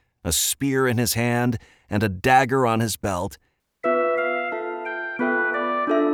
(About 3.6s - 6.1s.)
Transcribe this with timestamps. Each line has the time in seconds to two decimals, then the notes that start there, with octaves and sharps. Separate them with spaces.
3.84 B3 F4 B4 E5
4.17 F5
4.52 F4 A4 E5 A5
4.86 G5
5.19 B3 F4 A4 B4 E5 G5
5.54 D5
5.87 D4 F4 A4 E5